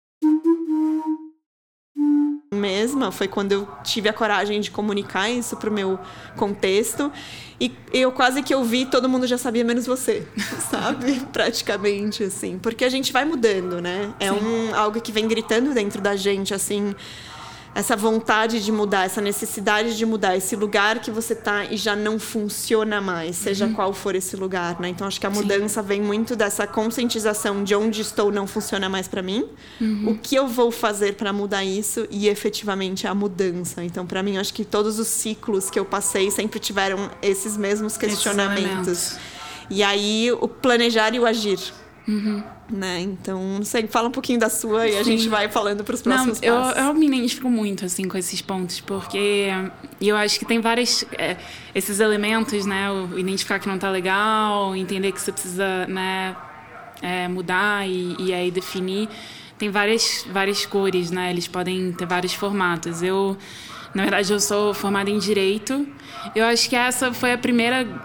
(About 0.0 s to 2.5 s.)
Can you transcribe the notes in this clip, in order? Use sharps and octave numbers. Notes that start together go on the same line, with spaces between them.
D#4
E4
D#4
D4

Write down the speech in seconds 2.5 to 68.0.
mesma, foi quando eu tive a coragem de comunicar isso pro meu contexto. E eu quase que ouvi, todo mundo já sabia, menos você, sabe? Praticamente, assim. Porque a gente vai mudando, né? É um, algo que vem gritando dentro da gente, assim essa vontade de mudar, essa necessidade de mudar, esse lugar que você tá e já não funciona mais, seja uhum. qual for esse lugar, né? Então acho que a Sim. mudança vem muito dessa conscientização de onde estou não funciona mais para mim, uhum. o que eu vou fazer para mudar isso e efetivamente a mudança. Então para mim acho que todos os ciclos que eu passei sempre tiveram esses mesmos questionamentos. Esses E aí o planejar e o agir. Uhum. Né? Então, não sei, fala um pouquinho da sua e a Sim. gente vai falando para os próximos não, passos. Eu, eu me identifico muito assim com esses pontos, porque eu acho que tem vários é, esses elementos, né? O identificar que não está legal, entender que você precisa, né, é, mudar e, e aí definir. Tem várias, várias cores, né? Eles podem ter vários formatos. Eu na verdade, eu sou formada em direito. Eu acho que essa foi a primeira,